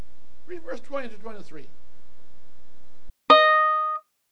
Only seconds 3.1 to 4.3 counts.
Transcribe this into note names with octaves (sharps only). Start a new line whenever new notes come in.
D#5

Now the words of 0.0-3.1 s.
Read verse 20 to 23.